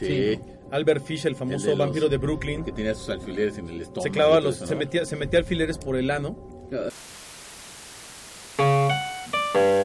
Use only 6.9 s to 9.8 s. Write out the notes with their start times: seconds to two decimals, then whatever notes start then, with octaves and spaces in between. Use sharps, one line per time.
8.59 C#3
8.90 F#5
9.33 D5
9.55 G2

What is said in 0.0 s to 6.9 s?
Sí. Albert Fish, el El famoso de los- vampiro de Brooklyn. Que tenía sus alfileres en el estómago. Se clavaba los, eso, se metía, se metía alfileres por el ano.